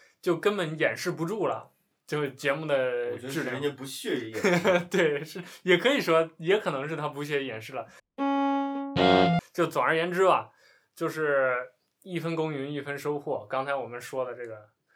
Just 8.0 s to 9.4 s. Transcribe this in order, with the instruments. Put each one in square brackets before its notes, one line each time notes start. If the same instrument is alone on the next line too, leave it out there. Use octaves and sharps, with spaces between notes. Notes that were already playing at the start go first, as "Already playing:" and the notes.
[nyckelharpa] C#4
[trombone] F#2 [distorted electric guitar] F3 F#4 [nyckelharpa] F5